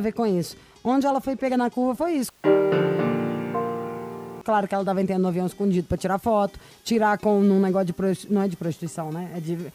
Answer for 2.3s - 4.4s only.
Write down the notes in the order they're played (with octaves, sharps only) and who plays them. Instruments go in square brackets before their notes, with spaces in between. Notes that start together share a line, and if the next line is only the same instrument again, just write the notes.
[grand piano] D#3 G3 [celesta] D#4 G4 D5
[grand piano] D3 F3
A#2 D3
[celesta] A#4 F5 C6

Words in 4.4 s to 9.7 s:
Claro que ela tava entrando no avião escondido pra tirar foto, tirar com um negócio de prosti- não é de prostituição, né? É de,